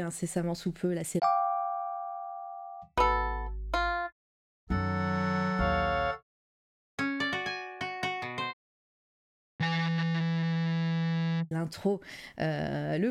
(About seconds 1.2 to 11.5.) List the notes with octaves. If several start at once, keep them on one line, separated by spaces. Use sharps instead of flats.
F5 G5 D6
G#1 B3 A4
F4
F#2 D#3 F#3 A4 F#5
A#1 D#2 C#5 F5
C#4
D5
F#4
G#5
F#4
F#4
B2
C5
E3 G#5